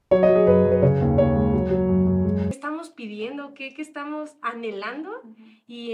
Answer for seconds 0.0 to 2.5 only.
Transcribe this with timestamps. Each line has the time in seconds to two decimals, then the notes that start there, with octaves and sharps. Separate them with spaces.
0.11 F#3 C#5
0.23 D#5
0.29 F#3
0.35 G#4
0.47 F#2 B4
0.65 F#2
0.72 B4
0.82 C#3 C#5
1.01 D#2
1.18 D#2 C#5
1.36 G#3
1.53 F#3
1.71 F#3
1.89 F#2
2.07 F#2
2.25 G#3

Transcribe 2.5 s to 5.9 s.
estamos pidiendo, qué, qué estamos anhelando y